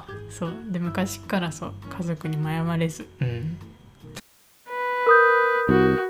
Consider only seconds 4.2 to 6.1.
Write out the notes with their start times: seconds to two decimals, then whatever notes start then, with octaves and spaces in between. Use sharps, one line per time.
4.69 B4
5.07 A#4 D#6 G6
5.69 C2 F#4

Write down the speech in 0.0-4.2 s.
そう。で昔からそう。家族にも謝れず。うん。